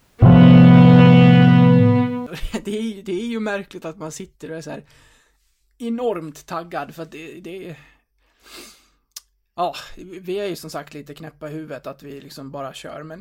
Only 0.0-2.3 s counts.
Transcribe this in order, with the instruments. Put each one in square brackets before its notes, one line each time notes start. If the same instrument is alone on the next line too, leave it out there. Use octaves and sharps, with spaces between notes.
[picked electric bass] A2 C3 F3 [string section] B3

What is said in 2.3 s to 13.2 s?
Och det, är, ju- det är ju märkligt att man sitter och är så här enormt taggad för att det, det är... Ja, vi är ju som sagt lite knäppa i huvudet att vi liksom bara kör, men,